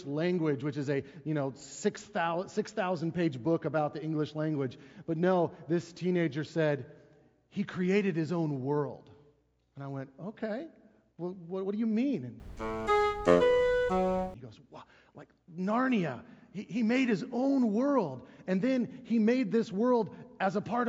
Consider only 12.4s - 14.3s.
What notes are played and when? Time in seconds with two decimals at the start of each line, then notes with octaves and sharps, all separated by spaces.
12.59 A2
12.87 G#4
13.26 F2
13.41 B4
13.89 F#3